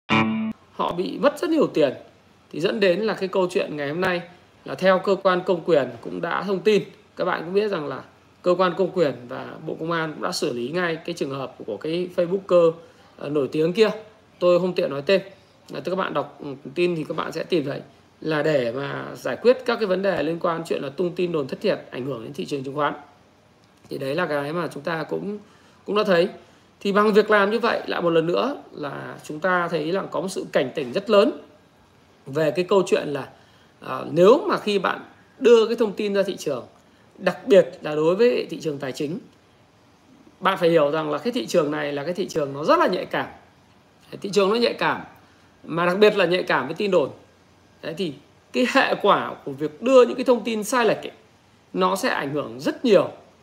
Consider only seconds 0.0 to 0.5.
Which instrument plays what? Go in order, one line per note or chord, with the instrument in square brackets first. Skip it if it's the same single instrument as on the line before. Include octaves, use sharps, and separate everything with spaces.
[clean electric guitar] A2 D3 [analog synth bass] A3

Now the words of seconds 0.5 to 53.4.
họ bị mất rất nhiều tiền. Thì dẫn đến là cái câu chuyện ngày hôm nay là theo cơ quan công quyền cũng đã thông tin. Các bạn cũng biết rằng là cơ quan công quyền và bộ công an cũng đã xử lý ngay cái trường hợp của cái facebooker ờ, nổi tiếng kia. Tôi không tiện nói tên. Là các bạn đọc ừ, tin thì các bạn sẽ tìm thấy là để mà giải quyết các cái vấn đề liên quan chuyện là tung tin đồn thất thiệt ảnh hưởng đến thị trường chứng khoán. Thì đấy là cái mà chúng ta cũng cũng đã thấy thì bằng việc làm như vậy lại một lần nữa là chúng ta thấy là có một sự cảnh tỉnh rất lớn về cái câu chuyện là à, nếu mà khi bạn đưa cái thông tin ra thị trường đặc biệt là đối với thị trường tài chính bạn phải hiểu rằng là cái thị trường này là cái thị trường nó rất là nhạy cảm. Thị trường nó nhạy cảm mà đặc biệt là nhạy cảm với tin đồn. Đấy thì cái hệ quả của việc đưa những cái thông tin sai lệch ấy, nó sẽ ảnh hưởng rất nhiều